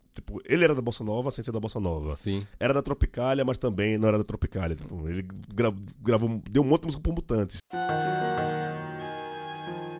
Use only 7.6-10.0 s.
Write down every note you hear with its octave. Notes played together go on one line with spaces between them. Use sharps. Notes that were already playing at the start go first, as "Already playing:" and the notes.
F3 F#5
D#3
F#3
A#3
D#3
G#5
F3